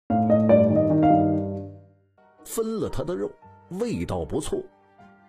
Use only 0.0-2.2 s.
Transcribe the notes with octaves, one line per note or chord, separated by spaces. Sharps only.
A2 F5
A2 D#5
G2 D5
D#3
D#5
D#3
F5
G2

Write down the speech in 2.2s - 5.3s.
分了他的肉，味道不错。